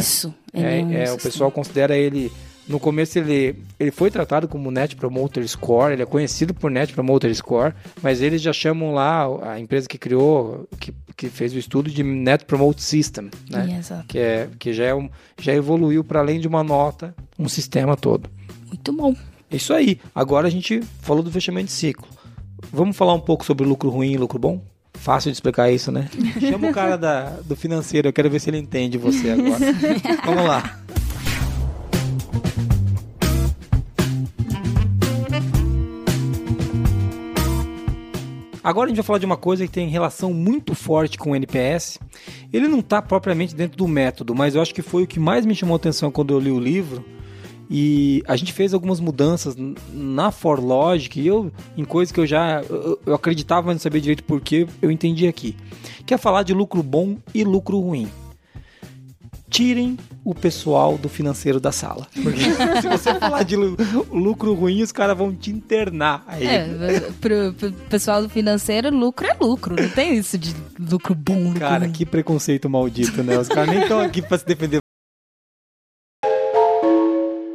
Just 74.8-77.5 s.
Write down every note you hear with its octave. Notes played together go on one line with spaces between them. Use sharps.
A4 C5 D#5 G#5
A4 F5 A5 A#5
E4 C#5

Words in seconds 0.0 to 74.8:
Isso. É, um é, o pessoal considera ele. No começo ele, ele foi tratado como Net Promoter Score, ele é conhecido por Net Promoter Score, mas eles já chamam lá a empresa que criou, que, que fez o estudo de Net Promote System, né? Exato. Que, é, que já, é um, já evoluiu para além de uma nota, um sistema todo. Muito bom. É Isso aí. Agora a gente falou do fechamento de ciclo. Vamos falar um pouco sobre lucro ruim e lucro bom? Fácil de explicar isso, né? Chama o cara da, do financeiro, eu quero ver se ele entende você agora. Vamos lá. Agora a gente vai falar de uma coisa que tem relação muito forte com o NPS. Ele não está propriamente dentro do método, mas eu acho que foi o que mais me chamou a atenção quando eu li o livro. E a gente fez algumas mudanças na ForLogic e eu, em coisas que eu já eu, eu acreditava, mas não sabia direito por quê, eu entendi aqui. Que é falar de lucro bom e lucro ruim. Tirem o pessoal do financeiro da sala. Porque se você falar de lu- lucro ruim, os caras vão te internar. Aí, É, pro, pro pessoal do financeiro, lucro é lucro. Não tem isso de lucro bom, lucro Cara, ruim. que preconceito maldito, né? Os caras nem estão aqui pra se defender.